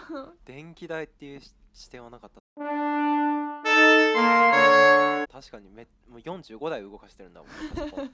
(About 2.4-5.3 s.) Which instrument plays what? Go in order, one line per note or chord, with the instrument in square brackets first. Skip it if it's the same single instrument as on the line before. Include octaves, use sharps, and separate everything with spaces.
[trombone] D4
[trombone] D#4 [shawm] A4
[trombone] A#3 [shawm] C6
[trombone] D3 [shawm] C#5